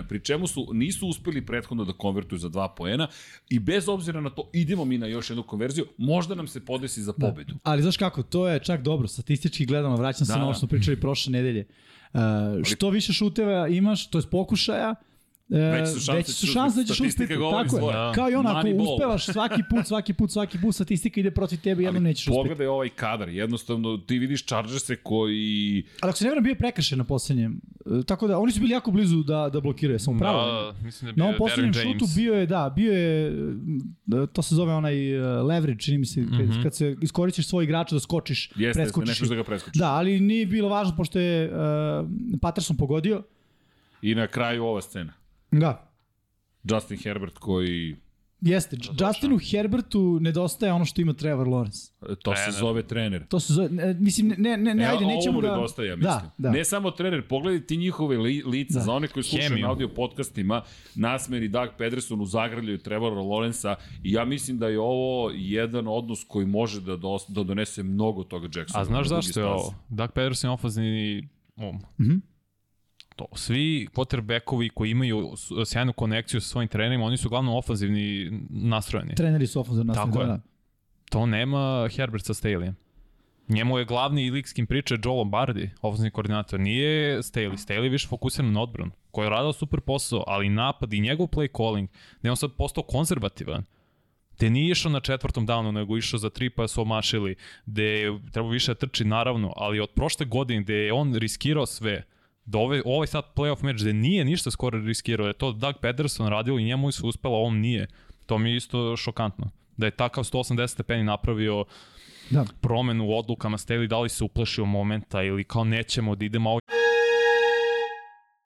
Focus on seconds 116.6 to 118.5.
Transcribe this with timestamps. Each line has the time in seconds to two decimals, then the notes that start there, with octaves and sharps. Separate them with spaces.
116.71 A#4 G#5 A#5